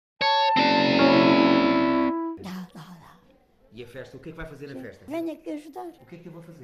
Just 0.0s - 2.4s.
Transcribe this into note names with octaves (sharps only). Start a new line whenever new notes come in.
C#5 A5
F#1 C4 D5
C#4 E4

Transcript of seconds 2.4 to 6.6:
Dá, dá, dá. E a festa, o que é que vai fazer Sim. na festa? Venha aqui ajudar. O que é que eu vou fazer?